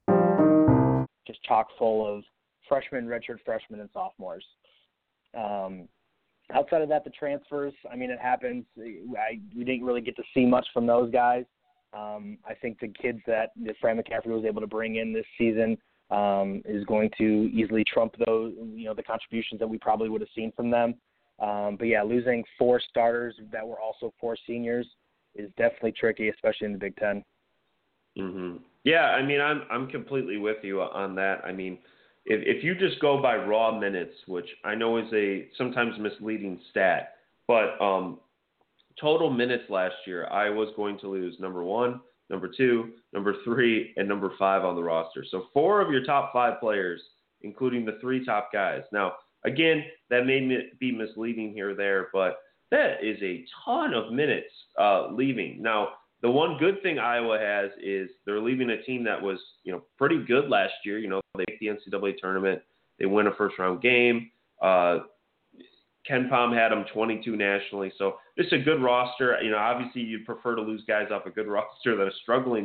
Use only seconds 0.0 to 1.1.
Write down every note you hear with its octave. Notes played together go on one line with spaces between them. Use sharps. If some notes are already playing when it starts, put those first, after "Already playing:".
F3 G3
D#3 D#4
C2 C3